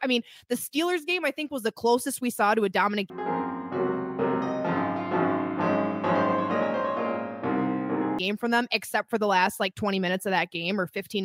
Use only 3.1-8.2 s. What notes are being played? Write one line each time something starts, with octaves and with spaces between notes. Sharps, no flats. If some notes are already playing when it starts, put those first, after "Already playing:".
Already playing: F#2 F3 C4 F#4
G#4
F#2 F3 C4 A#4
C#2 C3 F#3 A#3 F#4
C#2 C3 F#3 A#3 A#4
D#5
G#1 F#2 C#3 F3 F4
F4
G#1 F#2 C#3 F3 F#4
G#1 F#2 F3 G#3 C#4
G#1 F#2 F3 G#3 C#4 C#5
C5
C5
C#5
A#2 G#3 C#4 D#5
C#5
C5
C#5
A#2 G#3 C#4 F4
C2 C3 D#3 A#3
C2 C3 D#3 A#3 A#4
G#4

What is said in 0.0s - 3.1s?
I mean, the Steelers game I think was the closest we saw to a dominant